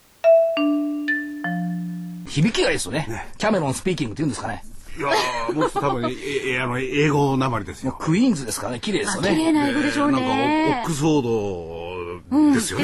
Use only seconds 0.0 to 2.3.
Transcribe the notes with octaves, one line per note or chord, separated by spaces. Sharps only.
E5
D4
A6
F3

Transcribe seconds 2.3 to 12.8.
響きがいいですよね。キャメロンスピーキングって言うんですかね。いやー、もっと多分、ええあの、英語なまりですよ。クイーンズですからね、綺麗ですよ綺麗ね。な英語でしょうなんかオ、ックスフォードですよね。